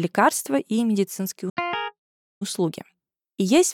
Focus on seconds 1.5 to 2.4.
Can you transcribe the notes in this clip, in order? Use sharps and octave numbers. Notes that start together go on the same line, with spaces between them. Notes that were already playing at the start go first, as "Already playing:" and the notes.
F4
G#4 A#4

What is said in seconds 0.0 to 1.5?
лекарства и медицинские